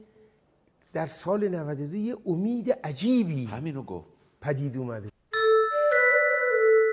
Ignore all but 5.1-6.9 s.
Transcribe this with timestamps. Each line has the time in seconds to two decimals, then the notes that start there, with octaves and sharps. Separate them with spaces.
5.33 A4 E6 A6
5.72 D5
5.92 B4 F#6 B6
6.12 D5
6.31 B4
6.51 A4